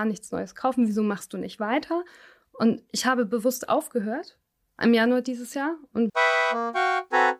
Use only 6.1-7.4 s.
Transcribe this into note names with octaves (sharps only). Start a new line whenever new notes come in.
B4 E5 G5 B5 C#6 D#6
A#3
F#4 F5 G5 C#6
C4 F#4 A4 B4 G#5 A#5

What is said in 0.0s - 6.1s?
nichts Neues kaufen, wieso machst du nicht weiter? Und ich habe bewusst aufgehört, im Januar dieses Jahr und